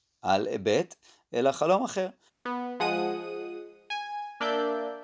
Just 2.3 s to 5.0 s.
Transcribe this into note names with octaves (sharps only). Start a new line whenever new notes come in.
B3
F3 G#3 F#5 D#6 D#7
G#5
A#3 D4 D5 E5 G6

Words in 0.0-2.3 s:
על היבט, אלא חלום אחר.